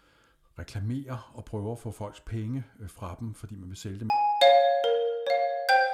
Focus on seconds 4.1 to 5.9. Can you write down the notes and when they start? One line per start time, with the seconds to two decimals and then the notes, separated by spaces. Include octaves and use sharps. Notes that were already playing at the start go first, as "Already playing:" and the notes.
Already playing: G#5
4.41 C#5 F5
4.84 A#4
5.27 C#5 F5
5.69 C5 G5 G6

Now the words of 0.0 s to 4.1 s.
reklamerer og prøver at få folks penge øh, fra dem, fordi man vil sælge dem